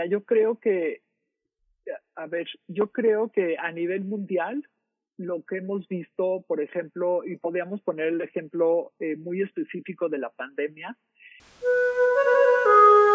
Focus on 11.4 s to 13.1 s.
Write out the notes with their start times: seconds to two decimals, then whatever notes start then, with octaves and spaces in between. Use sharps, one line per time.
11.63 B4
12.15 C#5
12.25 B4
12.35 C#5
12.45 B4
12.66 G#4